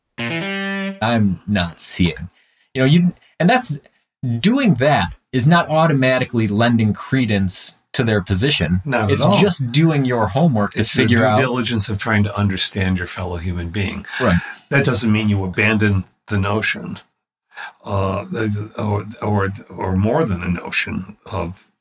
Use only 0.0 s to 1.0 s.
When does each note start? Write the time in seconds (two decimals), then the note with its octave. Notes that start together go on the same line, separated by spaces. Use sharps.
0.19 A#2
0.30 E3
0.41 G3